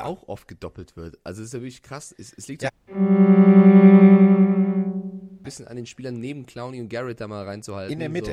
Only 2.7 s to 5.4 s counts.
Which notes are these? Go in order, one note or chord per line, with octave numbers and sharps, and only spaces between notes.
F#3 G3